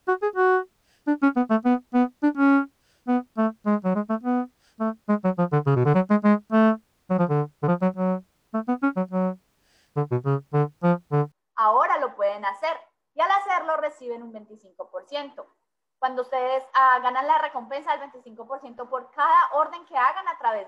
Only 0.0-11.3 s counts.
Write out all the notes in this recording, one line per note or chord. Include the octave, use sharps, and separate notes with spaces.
F#4
G#4
F#4
D4
C#4
B3
A3
B3
B3
D4
C#4
B3
A3
G#3
F#3
G#3
A3
B3
A3
G#3
F#3
F3
D3
C#3
B2
D3
F#3
G#3
G#3
A3
F#3
F3
D3
D3
F3
F#3
F#3
A3
B3
C#4
F#3
F#3
D3
B2
C#3
D3
F3
D3